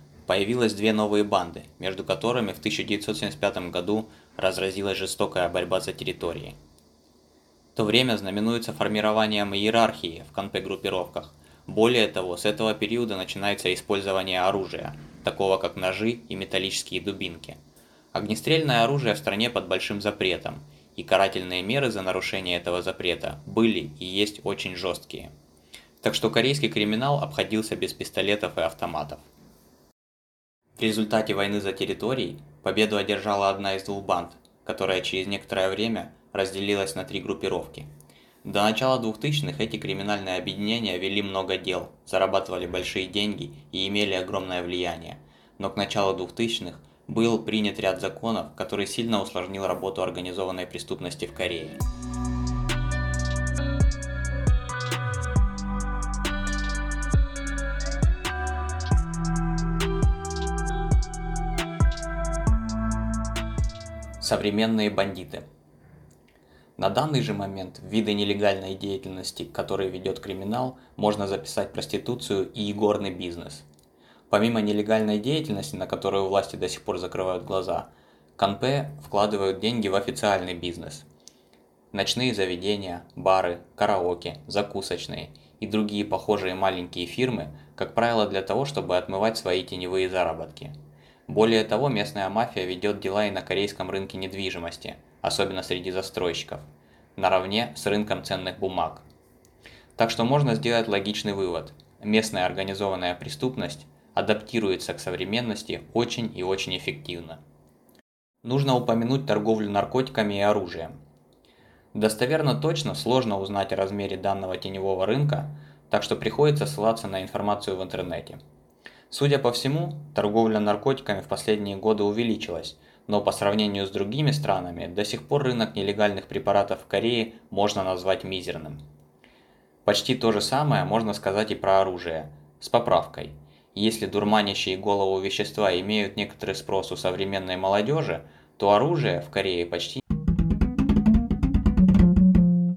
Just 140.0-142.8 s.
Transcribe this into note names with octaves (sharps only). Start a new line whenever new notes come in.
D#3
E3
E3
G#3
B3
C4
C4
B3
A3
A#3
B3
C4
B3
B3
F#3
F3
F#3
F3
F#3
F3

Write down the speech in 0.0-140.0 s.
появилось две новые банды, между которыми в 1975 году разразилась жестокая борьба за территории. То время знаменуется формированием иерархии в Канпе-группировках. Более того, с этого периода начинается использование оружия– такого как ножи и металлические дубинки. Огнестрельное оружие в стране под большим запретом, и карательные меры за нарушение этого запрета были и есть очень жесткие. Так что корейский криминал обходился без пистолетов и автоматов. В результате войны за территории победу одержала одна из двух банд, которая через некоторое время разделилась на три группировки. До начала 2000-х эти криминальные объединения вели много дел, зарабатывали большие деньги и имели огромное влияние. Но к началу 2000-х был принят ряд законов, который сильно усложнил работу организованной преступности в Корее. Современные бандиты– на данный же момент виды нелегальной деятельности, которые ведет криминал, можно записать проституцию и игорный бизнес. Помимо нелегальной деятельности, на которую власти до сих пор закрывают глаза, Канпе вкладывают деньги в официальный бизнес. Ночные заведения, бары, караоке, закусочные и другие похожие маленькие фирмы, как правило, для того, чтобы отмывать свои теневые заработки. Более того, местная мафия ведет дела и на корейском рынке недвижимости– особенно среди застройщиков, наравне с рынком ценных бумаг. Так что можно сделать логичный вывод. Местная организованная преступность адаптируется к современности очень и очень эффективно. Нужно упомянуть торговлю наркотиками и оружием. Достоверно точно сложно узнать о размере данного теневого рынка, так что приходится ссылаться на информацию в интернете. Судя по всему, торговля наркотиками в последние годы увеличилась, но по сравнению с другими странами, до сих пор рынок нелегальных препаратов в Корее можно назвать мизерным. Почти то же самое можно сказать и про оружие, с поправкой. Если дурманящие голову вещества имеют некоторый спрос у современной молодежи, то оружие в Корее почти